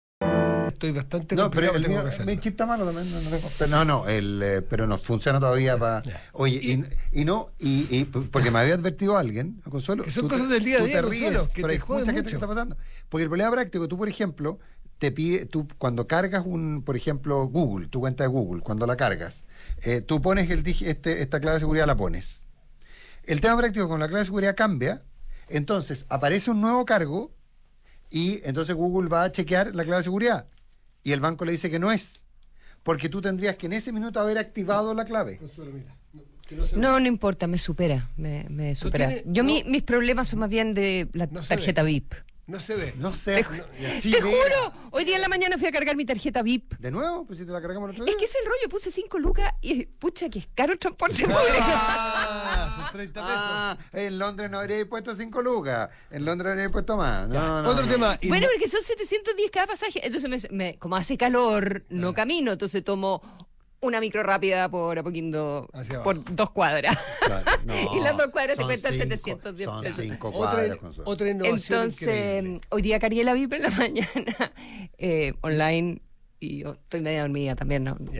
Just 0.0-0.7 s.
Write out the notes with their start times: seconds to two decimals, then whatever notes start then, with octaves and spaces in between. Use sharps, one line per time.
0.21 F2 E3 A3 B4 D5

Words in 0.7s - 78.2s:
estoy bastante No, pero el mío, mi chip está malo también. No, no, el, eh, pero no, funciona todavía para. Oye, y, y no, y, y porque me había advertido alguien, Consuelo. Que son te- cosas del día a día, te Consuelo, ríes, que pero te hay mucha gente que está pasando. Porque el problema práctico, tú, por ejemplo, te pide, tú cuando cargas un, por ejemplo, Google, tu cuenta de Google, cuando la cargas, eh, tú pones el este, esta clave de seguridad, la pones. El tema práctico con la clave de seguridad cambia, entonces aparece un nuevo cargo y entonces Google va a chequear la clave de seguridad y el banco le dice que no es, porque tú tendrías que en ese minuto haber activado la clave. Consuelo, mira, no, no se- importa, me supera, me, me supera. tiene- Yo mi- mis problemas son más bien de la No se tarjeta ve. VIP. no se ve. No sé. Te, no, te juro, hoy día en la mañana fui a cargar mi tarjeta VIP. ¿De nuevo? Pues si te la cargamos el otro Es que es el rollo, puse 5 lucas y pucha que es caro el transporte público. Ah, son 30 pesos. Ah, en Londres no habría puesto 5 lucas. En Londres habría puesto más. No, no, Otro no. tema. Bueno, no- porque son 710 cada pasaje. Entonces, me, me- como hace calor, no camino. Entonces tomo una micro rápida por Apoquindo por dos cuadras. Claro, no, y las dos cuadras te cinco- 710 Son pesos. 5 otra, cuadras, Consuelo. otra innovación Entonces, increíble. hoy día cargué la VIP en la mañana eh, online y yo estoy media dormida también. No,